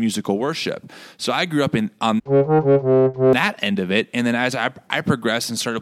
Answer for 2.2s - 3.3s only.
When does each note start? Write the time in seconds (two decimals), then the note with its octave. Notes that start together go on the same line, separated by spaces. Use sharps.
2.28 C#3
2.46 D#3
2.63 C#3
2.81 C3
3.16 C3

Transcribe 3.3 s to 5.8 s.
that end of it, and then as I, I progressed and started